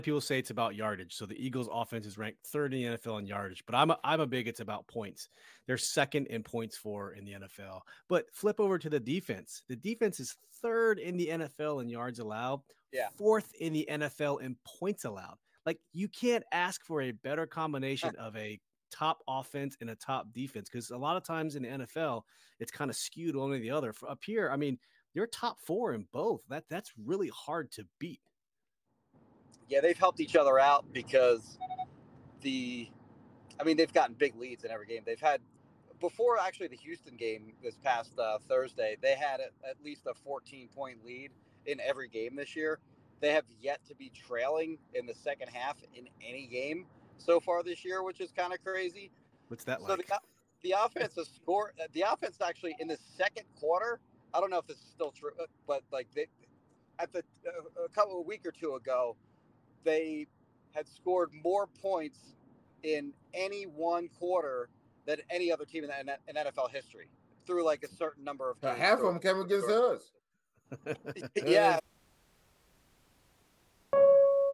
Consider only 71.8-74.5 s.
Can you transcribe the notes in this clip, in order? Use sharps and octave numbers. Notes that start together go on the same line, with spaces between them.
C#5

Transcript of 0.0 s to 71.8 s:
of people say it's about yardage. So the Eagles offense is ranked third in the NFL in yardage, but I'm a, I'm a big it's about points. They're second in points for in the NFL. But flip over to the defense. The defense is third in the NFL in yards allowed, yeah. fourth in the NFL in points allowed. Like you can't ask for a better combination of a top offense and a top defense because a lot of times in the NFL it's kind of skewed one or the other. For up here, I mean, you're top four in both. That that's really hard to beat. Yeah, they've helped each other out because the, I mean, they've gotten big leads in every game. They've had before actually the Houston game this past uh, Thursday. They had a, at least a 14 point lead in every game this year. They have yet to be trailing in the second half in any game so far this year, which is kind of crazy. What's that so like? The, the offense has scored. The offense actually in the second quarter I don't know if this is still true, uh, but like they, at the uh, a couple a week or two ago, they had scored more points in any one quarter than any other team in, in, in NFL history through like a certain number of. Games. Half of them came against us. yeah,